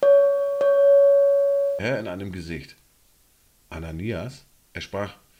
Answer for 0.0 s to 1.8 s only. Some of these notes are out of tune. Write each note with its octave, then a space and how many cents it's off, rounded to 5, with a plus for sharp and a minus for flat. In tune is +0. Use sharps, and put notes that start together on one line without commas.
C#5 +25
C#5 +20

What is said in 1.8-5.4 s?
Herr in einem Gesicht. Ananias? Er sprach,